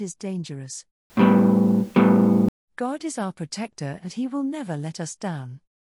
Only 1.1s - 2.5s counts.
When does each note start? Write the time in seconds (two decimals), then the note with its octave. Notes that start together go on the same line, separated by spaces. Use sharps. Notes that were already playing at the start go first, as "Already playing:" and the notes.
1.17 A2 G3 B3
1.96 A2 G3 B3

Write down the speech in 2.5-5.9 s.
God is our protector and he will never let us down.